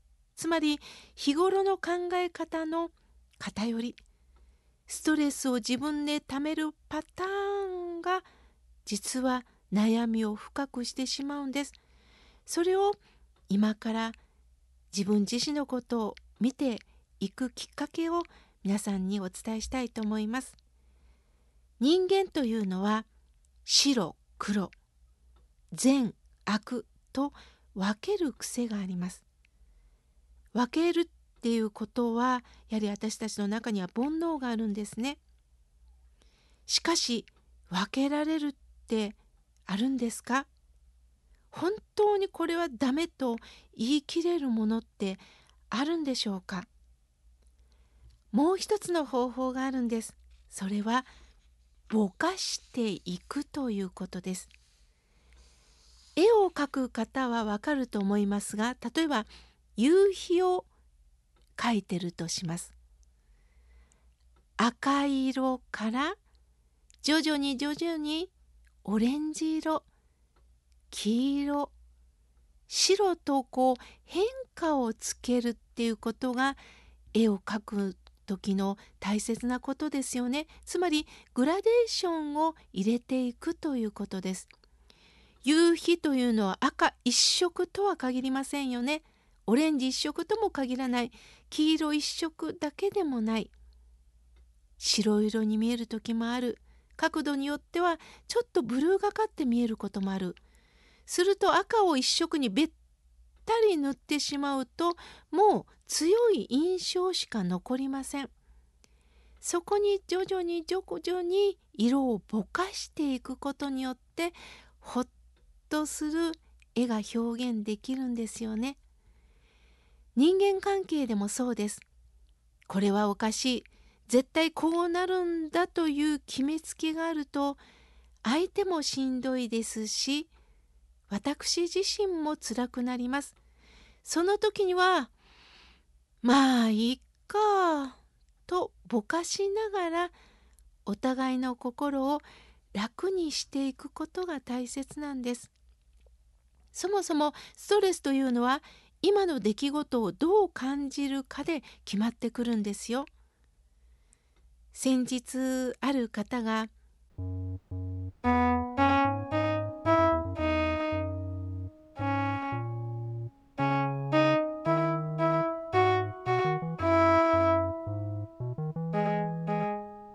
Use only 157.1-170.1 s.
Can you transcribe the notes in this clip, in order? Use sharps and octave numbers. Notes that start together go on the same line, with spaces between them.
F#2
F#2
E2 B3
F#2 C#4
G#2
G#2 D#4
G#2 E4
F#2
E2
F#2
E2 D#4
F#2
G#2 C#4
A#2
C#3 C#4
D#4
D#3 E4
E4
G#2 F#4
B2 F#4
D#3
E3
F#2 E4
F#2
G#2
B2
D#3
E3
G#3
G#3